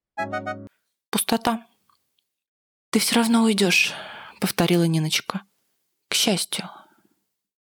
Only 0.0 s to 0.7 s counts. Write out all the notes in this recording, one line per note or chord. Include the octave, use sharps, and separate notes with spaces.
G#2 F#3 C#4 E5 G#5
D#5 F#5
D#5 F#5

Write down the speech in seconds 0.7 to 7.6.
Пустота. «Ты все равно уйдешь»,— повторила Ниночка. «К счастью».